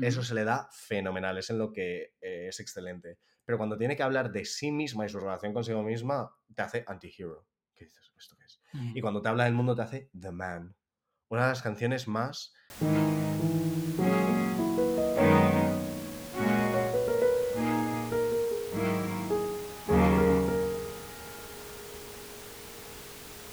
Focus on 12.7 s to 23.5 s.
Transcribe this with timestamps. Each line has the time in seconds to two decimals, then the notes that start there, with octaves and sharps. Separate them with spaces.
12.81 G#2 D#3 E3 G#3 D#4
13.40 E3
13.99 A#2 F#3 G#3 C#4 G#4
14.29 A#3
14.59 E4
14.78 B4
14.98 D#5
15.17 F#2 D#3 G#3 B3 D#4 C#5
16.35 A#2 G#3 C#4 F#4
16.55 D#5
16.74 C#5
16.94 B4
17.08 A#4
17.22 B4
17.53 A#2 A#3 D#4 G#4
18.12 A#4
18.32 A#4
18.51 G#4
18.71 G#2 D#3 F#3 A#3 E4
19.30 G#4
19.88 D#2 C#3 F#3 A#3 G#4
20.18 A#4
20.48 A#4